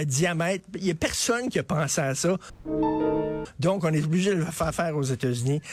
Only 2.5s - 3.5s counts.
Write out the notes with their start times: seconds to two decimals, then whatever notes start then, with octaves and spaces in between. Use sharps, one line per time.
2.65 D#3 A3 D#4
2.83 A5
3.00 D#3 A3 D#4 A#4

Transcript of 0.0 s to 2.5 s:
diamètre. Il y a personne qui a pensé à ça.